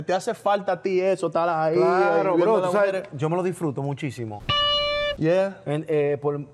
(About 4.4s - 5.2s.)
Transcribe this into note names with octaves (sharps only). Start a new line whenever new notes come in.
D5